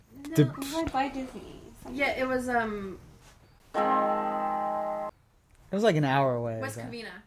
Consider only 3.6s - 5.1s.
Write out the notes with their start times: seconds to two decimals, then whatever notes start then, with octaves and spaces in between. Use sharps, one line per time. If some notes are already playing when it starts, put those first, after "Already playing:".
3.74 D#3 F3 G#3 C4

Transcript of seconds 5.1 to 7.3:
It was like an hour away. West so- Covina.